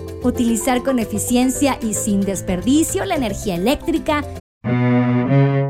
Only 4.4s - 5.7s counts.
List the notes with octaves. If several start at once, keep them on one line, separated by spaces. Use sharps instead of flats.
B2
C#3